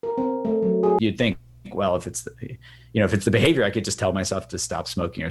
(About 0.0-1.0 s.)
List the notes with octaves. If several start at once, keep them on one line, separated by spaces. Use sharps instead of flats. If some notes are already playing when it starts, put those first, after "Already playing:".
A#4
C4
A3
F#3
G#4